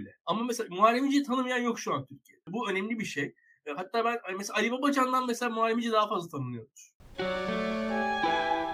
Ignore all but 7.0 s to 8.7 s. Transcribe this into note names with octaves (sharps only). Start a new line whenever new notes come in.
F#3 F#4 C#5 D5
A3
G4 G#5
E4 B4 E5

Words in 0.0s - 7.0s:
bile. Ama mesela Muharrem İnce'yi tanımayan yok şu an Türkiye'de. Bu önemli bir şey. Hatta ben mesela Ali Babacan'dan mesela Muharremci daha fazla tanınıyordur.